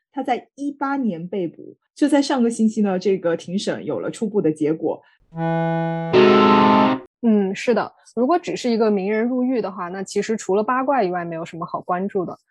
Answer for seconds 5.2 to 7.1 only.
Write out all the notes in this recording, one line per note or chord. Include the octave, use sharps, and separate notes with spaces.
E3
C3 G#3 D#4 F#4 A4